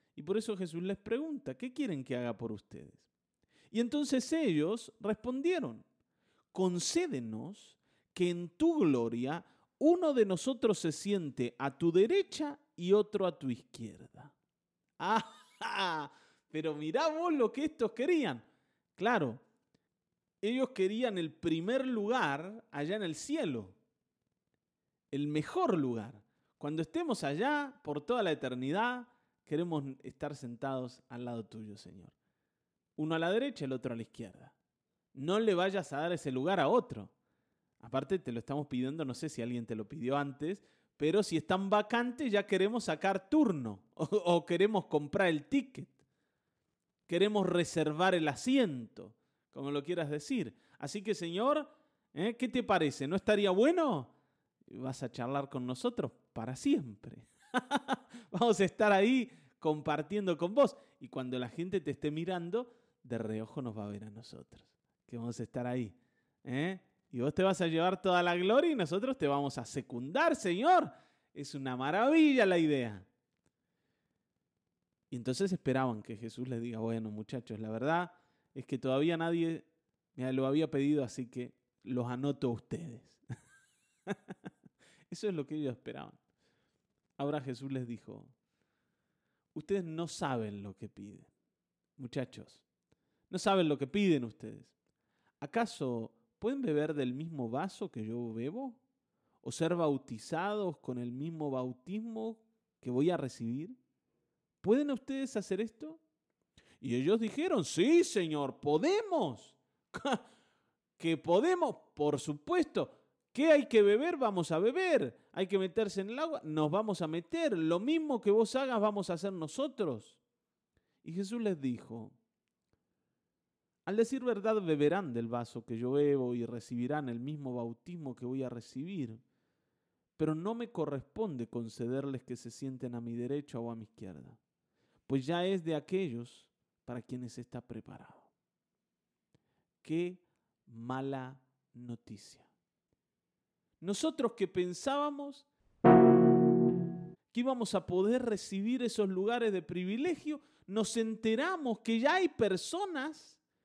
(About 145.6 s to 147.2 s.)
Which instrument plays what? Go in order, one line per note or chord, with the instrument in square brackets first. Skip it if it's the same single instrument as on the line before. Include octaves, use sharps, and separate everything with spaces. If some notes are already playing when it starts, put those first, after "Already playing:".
[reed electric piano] C#3 F3 A#3 E4 F#4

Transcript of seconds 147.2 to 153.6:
que íbamos a poder recibir esos lugares de privilegio, nos enteramos que ya hay personas